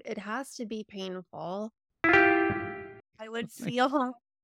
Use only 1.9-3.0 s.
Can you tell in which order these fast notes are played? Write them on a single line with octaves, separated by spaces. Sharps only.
E4 F4 G4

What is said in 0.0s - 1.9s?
It has to be painful.